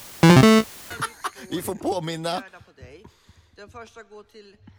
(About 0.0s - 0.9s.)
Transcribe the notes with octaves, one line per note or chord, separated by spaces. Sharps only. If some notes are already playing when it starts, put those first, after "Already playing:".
E3
F3
C3
A3